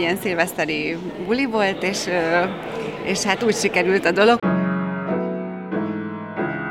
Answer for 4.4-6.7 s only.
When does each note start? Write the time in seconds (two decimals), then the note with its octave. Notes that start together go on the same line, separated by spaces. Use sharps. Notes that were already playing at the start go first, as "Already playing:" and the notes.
4.43 F#2 C#3 E3 G#3 C#4
5.07 A2 F#3 B3 E4
5.72 G#2 E3 A3
6.37 C#2 C#3 E3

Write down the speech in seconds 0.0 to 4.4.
ilyen szilveszteri buli volt, és, és hát úgy sikerült a dolog,